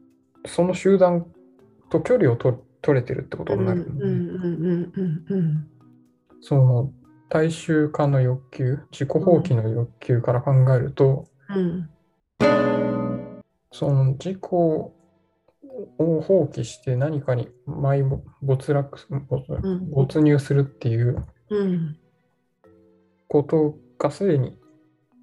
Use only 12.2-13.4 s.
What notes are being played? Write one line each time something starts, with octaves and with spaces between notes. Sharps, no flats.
B1 G#3 D4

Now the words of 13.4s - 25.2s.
その自己を放棄して何かに埋没落没入するっていううんことがすでに